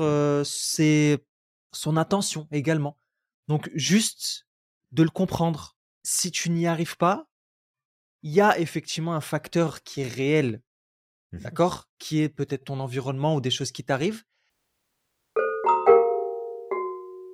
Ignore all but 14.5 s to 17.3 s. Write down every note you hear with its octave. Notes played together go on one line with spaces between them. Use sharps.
A4 C5
F#4 A#5 D#6
G4 G#4 A#4 F5 G5
F#4